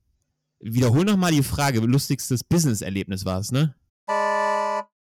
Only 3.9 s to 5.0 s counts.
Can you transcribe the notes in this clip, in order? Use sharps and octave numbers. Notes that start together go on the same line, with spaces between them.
G#3 D5 A5 B5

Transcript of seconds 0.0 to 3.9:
Wiederhol nochmal die Frage, lustigstes Business-Erlebnis war es, ne?